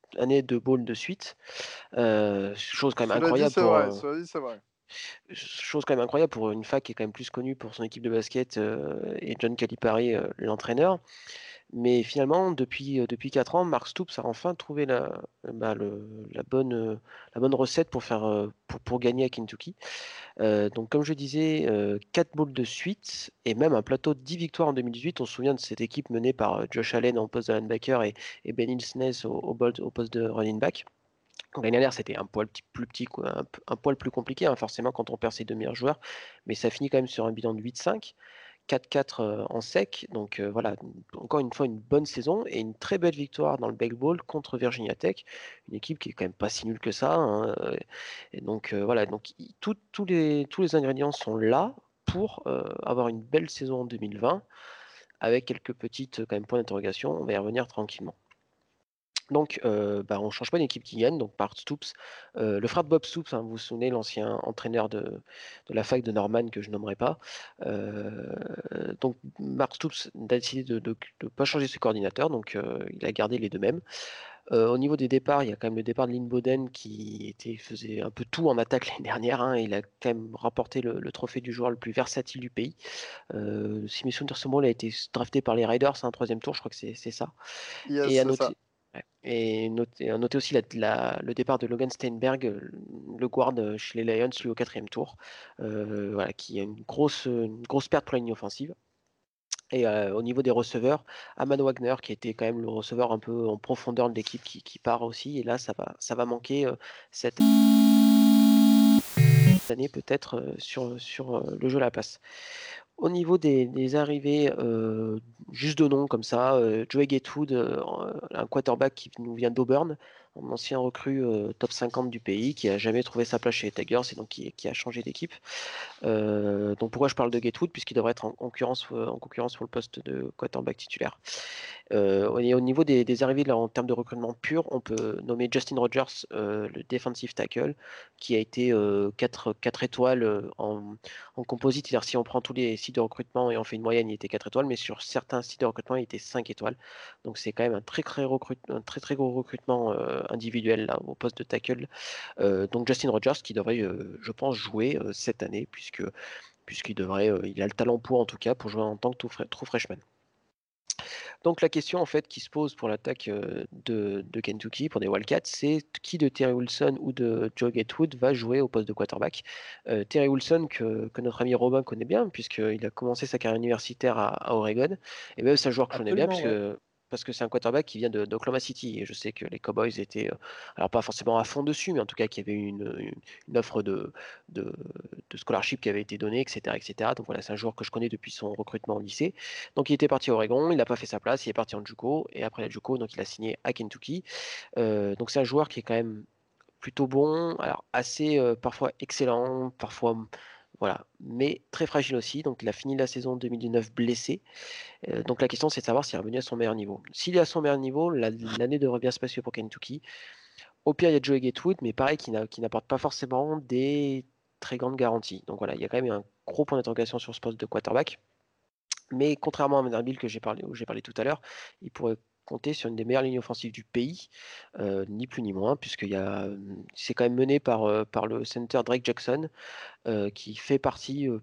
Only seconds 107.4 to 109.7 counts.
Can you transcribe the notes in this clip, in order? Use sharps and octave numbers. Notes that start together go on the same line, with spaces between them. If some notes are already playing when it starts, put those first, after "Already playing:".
Already playing: A3 C#4
B2 D3
F#3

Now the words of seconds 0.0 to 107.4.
année de ball de suite. Euh, chose quand même incroyable pour. Chose quand même incroyable pour une fac qui est quand même plus connue pour son équipe de basket euh, et John Calipari, euh, l'entraîneur. Mais finalement, depuis, depuis 4 ans, Mark Stoops a enfin trouvé la, bah, la, bonne, la bonne recette pour, faire, pour, pour gagner à Kentucky. donc, comme je disais, 4 balls de suite et même un plateau de 10 victoires en 2018. On se souvient de cette équipe menée par Josh Allen en poste de linebacker et, et Ben au, au, poste de running back. L'année dernière, c'était un poil plus petit, un, poil plus compliqué, hein, forcément, quand on perd ses deux meilleurs joueurs. Mais ça finit quand même sur un bilan de 8-5. 4-4 euh, en sec. Donc euh, voilà, encore une fois, une bonne saison et une très belle victoire dans le Big Ball contre Virginia Tech, une équipe qui est quand même pas si nulle que ça. Hein, euh, donc voilà, donc tous les, tous les ingrédients sont là pour avoir une belle saison en 2020 avec quelques petites quand même points d'interrogation. On va y revenir tranquillement. Donc, euh, bah, on ne change pas d'équipe qui gagne. Donc, par Stoops, euh, le frère de Bob Stoops, hein, vous vous souvenez, l'ancien entraîneur de, de, la fac de Norman, que je nommerai pas. Euh, donc, Mark Stoops a décidé de ne pas changer ses coordinateurs. Donc, il a gardé les deux mêmes. au niveau des départs, il y a quand même le départ de Lynn Boden qui était, faisait un peu tout en attaque l'année dernière. Hein. il a quand même remporté le, trophée du joueur le plus versatile du pays. si mes souvenirs sont a été drafté par les Raiders, un hein, troisième tour, je crois que c'est ça. et à noter, et noter, aussi le départ de Logan Steinberg, le guard chez les Lions, lui au quatrième tour, euh, voilà, qui a une grosse, grosse perte pour la ligne offensive. Et euh, au niveau des receveurs, Aman Wagner, qui était quand même le receveur un peu en profondeur de l'équipe, qui, part aussi. Et là, ça va, ça va manquer euh, cette